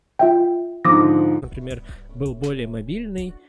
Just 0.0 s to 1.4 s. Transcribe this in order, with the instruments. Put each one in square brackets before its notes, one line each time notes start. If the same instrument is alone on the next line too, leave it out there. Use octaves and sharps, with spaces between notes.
[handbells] F4 E5 G5
[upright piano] G#2 D3 F3 [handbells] D6 D#6 A#6